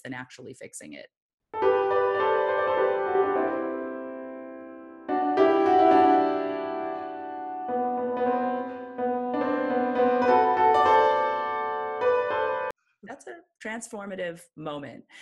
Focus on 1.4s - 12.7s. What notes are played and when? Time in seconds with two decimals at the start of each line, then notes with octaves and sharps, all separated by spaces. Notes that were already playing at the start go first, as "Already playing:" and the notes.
1.54 A4
1.62 G4 B4
1.91 B4 D5
2.15 D5
2.20 A4 C5
2.49 C5
2.58 D5
2.67 A4 C5
2.77 G4 B4
3.06 F#4
3.15 G4
3.23 D4 F#4
3.35 C4 E4
5.08 D4 F#4
5.37 E4 G4
5.66 F#4
5.79 E4
5.91 D4 F#4
7.68 B3
7.97 B3
8.17 B3
8.26 C4
8.98 B3
9.34 D4
9.41 C4
9.70 B3
9.95 B3
9.99 C4
10.22 B4
10.28 F#4 A4
10.57 F#4 A4
10.74 D5
10.85 A4 C5
12.01 B4 D5
12.30 A4 C5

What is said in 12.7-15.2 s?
that's a transformative moment.